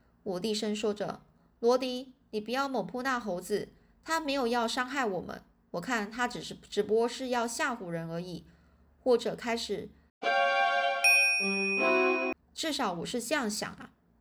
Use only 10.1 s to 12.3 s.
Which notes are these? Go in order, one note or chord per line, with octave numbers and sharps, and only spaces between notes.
C#5 F5 G5
D#7
G3
C4 E4 F#4